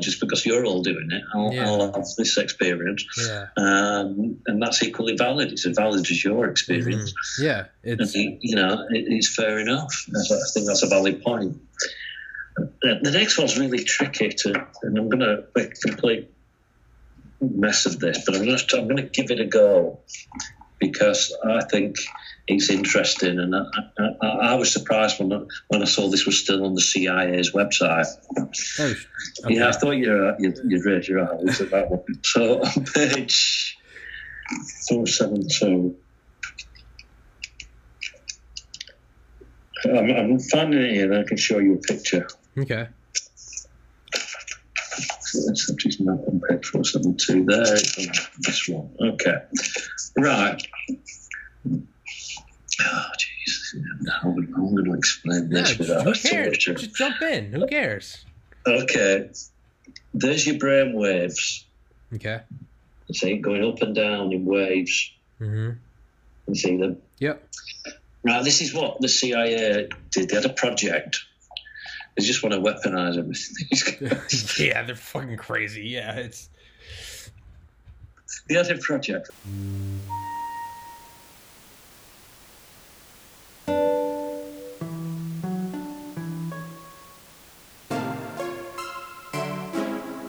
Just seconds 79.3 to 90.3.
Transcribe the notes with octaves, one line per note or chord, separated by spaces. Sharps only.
G2
A#5
D4 B4
E3
F#3
D4
E3
C#5
A2 C3 D#3 A#3 F5 A5
F4 C#5
C6 E6 F6
D3 F#3 E5 C6 D7 E7
G#3 C4 C#4 E4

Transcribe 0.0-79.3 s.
Just because you're all doing it, I'll, Yeah. I'll have this experience, yeah, um, and that's equally valid. It's as valid as your experience. Mhm. yeah. And, It's you know, it, it's fair enough. I think that's a valid point. Uh, the next one's really tricky to, and I'm going to make a complete mess of this, but I'm going to I'm going to give it a go because I think it's interesting, and I, I, I was surprised when I, when I saw this was still on the CIA's website. oh, okay. Yeah, I thought you'd, you'd, you'd raise your eyes at that one. So on page 472, I'm, I'm finding it here and I can show you a picture. Okay. Let's have this map on page 472 there. This one. Okay. Right. Oh, jeez. How am I going to explain this just, without who cares? Just jump in. Who cares? Okay. There's your brain waves. Okay. You see, going up and down in waves. Mm hmm You see them. Yep. Now, this is what the CIA did. They had a project. They just want to weaponize everything. yeah, they're fucking crazy. Yeah, it's had a project?